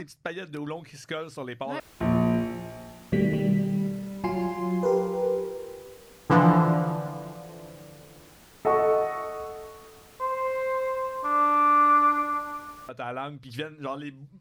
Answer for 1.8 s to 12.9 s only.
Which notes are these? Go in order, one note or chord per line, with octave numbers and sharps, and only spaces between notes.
A#1
B2 D#3 G3 A3 B6
G3
F#3 F4 G#5 C6 C7
G4 A#4 B4
D3 E3 F3
A4 D#5 F#5 C#6
C5
D4